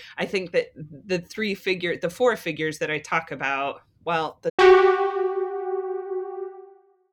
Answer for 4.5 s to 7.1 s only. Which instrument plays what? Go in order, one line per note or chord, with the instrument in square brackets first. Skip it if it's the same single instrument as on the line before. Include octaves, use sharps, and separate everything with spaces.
[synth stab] F#4 G4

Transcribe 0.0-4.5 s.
I think that the three figure the four figures that i talk about well, the